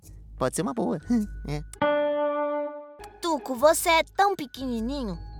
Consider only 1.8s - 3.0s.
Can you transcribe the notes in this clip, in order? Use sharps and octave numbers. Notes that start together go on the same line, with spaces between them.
D4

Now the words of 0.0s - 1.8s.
Pode ser uma boa. É.